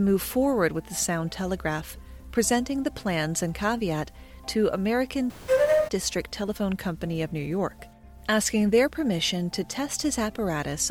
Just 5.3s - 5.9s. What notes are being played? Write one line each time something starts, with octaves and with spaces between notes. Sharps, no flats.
C5
D5
D#5